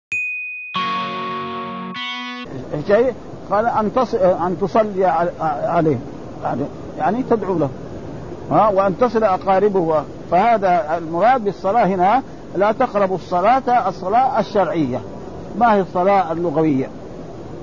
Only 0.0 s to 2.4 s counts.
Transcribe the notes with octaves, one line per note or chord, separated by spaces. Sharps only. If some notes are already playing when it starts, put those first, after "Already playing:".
D#7
F#3 A#3 C#6
B3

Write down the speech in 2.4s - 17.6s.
شيء؟ قال أن أن تصلي عليه. يعني يعني تدعو له. ها وأن تصل أقاربه. فهذا المراد بالصلاة هنا لا تقربوا الصلاة الصلاة الشرعية. ما هي الصلاة اللغوية؟